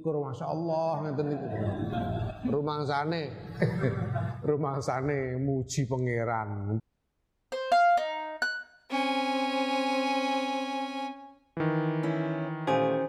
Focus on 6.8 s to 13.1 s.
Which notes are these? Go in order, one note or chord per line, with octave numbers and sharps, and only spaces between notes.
C5
F5
D#4
F#6
C4 C#4 G#5
D#3 E3
C#4 E4
A#2 A3 C#4 G4 C5 G#5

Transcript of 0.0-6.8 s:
masyaallah ngaten niku. Rumangsane rumangsane muji pangeran